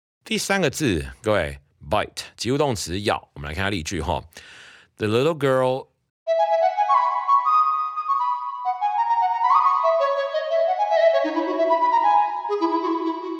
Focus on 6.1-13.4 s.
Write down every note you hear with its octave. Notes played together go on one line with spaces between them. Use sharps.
E5
G#5
E5
F#5
G#5
C#6
B5
C#6
D#6
D#6
C#6
B5
F#5
G#5
A#5
A#5
F#5
A#5
B5
C#6
D#6
C#6
E5
C#5
C#5
D#5
E5
F#5
G#5
E5
D#5
E5
C#5
D#4
E4
F#4
E5
B5
B5
A#5
G#5
G#4
E4
E4
F#4
E4
E4
F#4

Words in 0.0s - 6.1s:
第三个字，各位，bite，及物动词咬。我们来看下例句哈，The little girl。